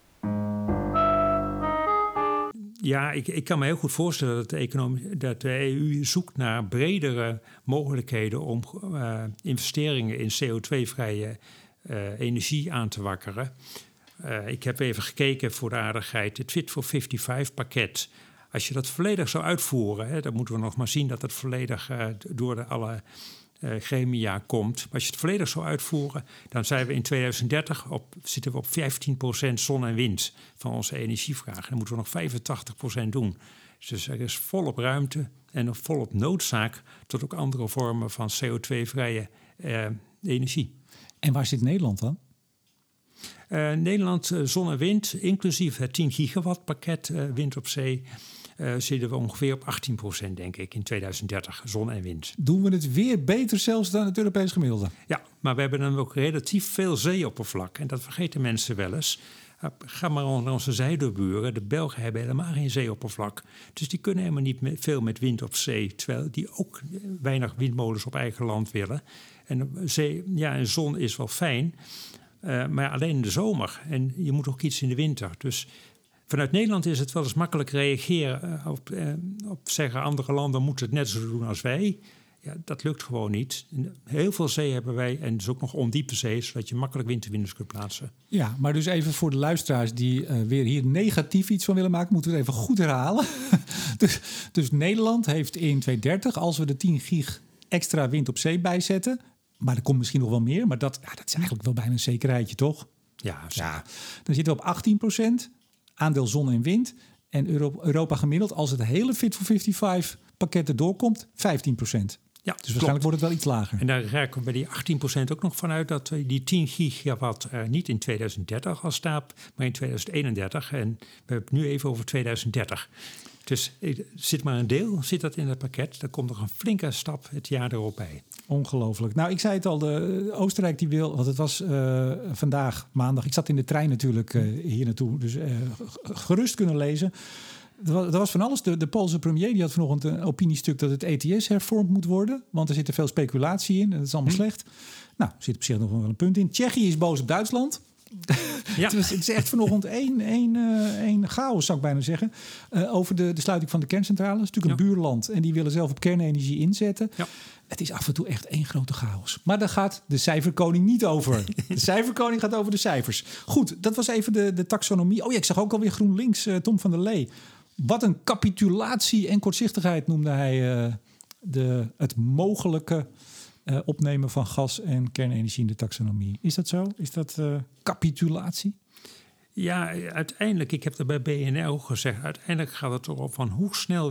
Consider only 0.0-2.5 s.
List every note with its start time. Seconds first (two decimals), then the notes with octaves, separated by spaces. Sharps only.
0.23 G#2
0.68 G1 D4
0.94 E5
1.61 D#4
1.86 G#4
2.16 D4 G#4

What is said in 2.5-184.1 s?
ja, ik, ik, kan me heel goed voorstellen dat de, dat EU zoekt naar bredere mogelijkheden om investeringen in CO2-vrije energie aan te wakkeren. ik heb even gekeken voor de aardigheid. Het Fit for 55 pakket. Als je dat volledig zou uitvoeren, hè, dan moeten we nog maar zien dat het volledig door de alle uh, gremia komt. Maar als je het volledig zou uitvoeren, dan zijn we in 2030 op, zitten we op 15% zon en wind van onze energievraag. Dan moeten we nog 85% doen. Dus er is volop ruimte en volop noodzaak tot ook andere vormen van CO2-vrije uh, energie. En waar zit Nederland dan? Uh, Nederland, uh, zon en wind, inclusief het 10 gigawatt pakket wind op zee, zitten we ongeveer op 18% denk ik, in 2030, zon en wind. Doen we het weer beter zelfs dan het Europees gemiddelde? Ja, maar we hebben dan ook relatief veel zeeoppervlak. En dat vergeten mensen wel eens. Ga maar onder onze zijdeburen. De Belgen hebben helemaal geen zeeoppervlak. Dus die kunnen helemaal niet veel met wind op zee. Terwijl die ook weinig windmolens op eigen land willen. En zee, ja, en zon is wel fijn. Uh, maar alleen in de zomer. En je moet ook iets in de winter. Dus vanuit Nederland is het wel eens makkelijk reageren op, uh, op zeggen andere landen moeten het net zo doen als wij. Ja, dat lukt gewoon niet. Heel veel zee hebben wij en dus ook nog ondiepe zee, zodat je makkelijk windturbines kunt plaatsen. Ja, maar dus even voor de luisteraars die uh, weer hier negatief iets van willen maken, moeten we het even goed herhalen. dus, dus Nederland heeft in 2030, als we de 10 gig extra wind op zee bijzetten, maar er komt misschien nog wel meer, maar dat, ja, dat is eigenlijk wel bijna een zekerheidje, toch? Ja, ja. Dan zitten we op 18% aandeel zon en wind. En Europa, Europa gemiddeld, als het hele Fit for 55 pakket erdoor komt, 15%. Ja, dus waarschijnlijk wordt het wel iets lager. En daar raken we bij die 18% ook nog vanuit dat die 10 gigawatt er niet in 2030 al staat, maar in 2031. En we hebben het nu even over 2030. Dus zit maar een deel, zit dat in het pakket. Dan komt nog een flinke stap het jaar erop bij. Ongelooflijk. Nou, ik zei het al, de, Oostenrijk die wil, want het was uh, vandaag maandag. Ik zat in de trein natuurlijk uh, hier naartoe, dus uh, gerust kunnen lezen. Er was, er was, van alles. De, de Poolse premier die had vanochtend een opiniestuk dat het ETS hervormd moet worden. Want er zit er veel speculatie in en dat is allemaal hm. slecht. Nou, er zit op zich nog wel een punt in. Tsjechië is boos op Duitsland. Ja. het, is echt vanochtend één, één, uh, één chaos, zou ik bijna zeggen. Uh, over de, de sluiting van de kerncentrales. Het is natuurlijk een buurland en die willen zelf op kernenergie inzetten. Ja. Het is af en toe echt één grote chaos. Maar daar gaat de cijferkoning niet over. De cijferkoning gaat over de cijfers. Goed, dat was even de, de taxonomie. Oh ja, ik zag ook alweer GroenLinks, uh, Tom van der Lee. Wat een capitulatie en kortzichtigheid noemde hij de, het mogelijke uh, opnemen van gas en kernenergie in de taxonomie. Is dat zo? Is dat uh, capitulatie? Ja, uiteindelijk, ik heb er bij BNL gezegd, uiteindelijk gaat het erom van hoe snel